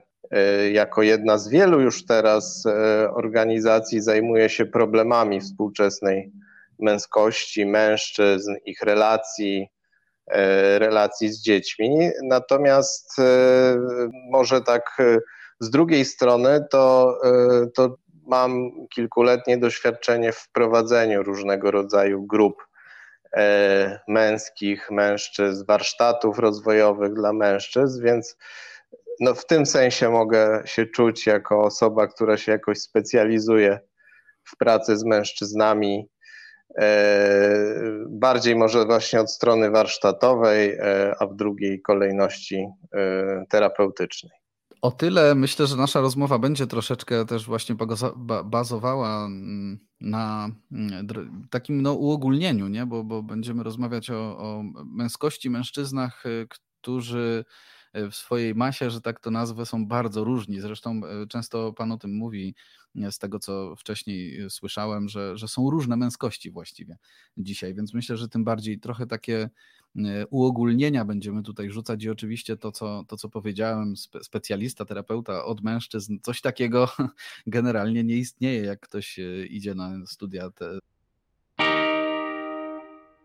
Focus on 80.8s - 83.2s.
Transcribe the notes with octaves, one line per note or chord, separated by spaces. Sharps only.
D#4 G4 A#4